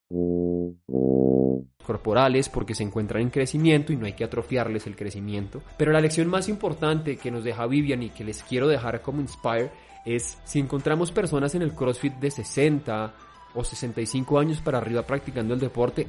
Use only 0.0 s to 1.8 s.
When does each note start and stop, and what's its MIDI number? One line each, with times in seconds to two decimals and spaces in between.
0.12 0.65 41
0.90 1.55 36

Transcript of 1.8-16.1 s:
corporales, porque se encuentran en crecimiento y no hay que atrofiarles el crecimiento. Pero la lección más importante que nos deja Vivian y que les quiero dejar como Inspire es si encontramos personas en el CrossFit de 60, o 65 años para arriba practicando el deporte